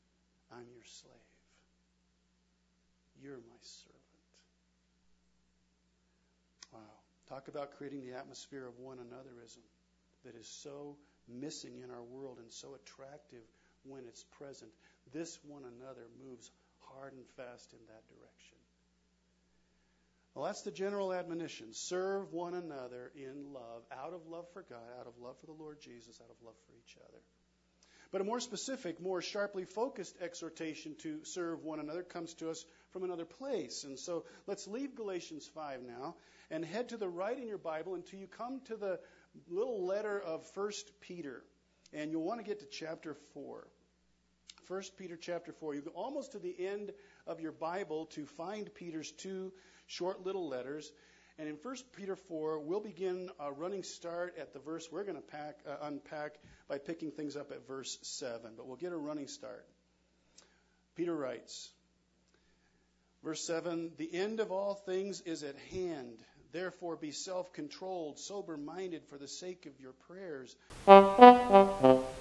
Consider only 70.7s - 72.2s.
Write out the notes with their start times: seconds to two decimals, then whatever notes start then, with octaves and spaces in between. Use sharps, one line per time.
70.88 G3
71.19 B3
71.51 G3
71.82 C3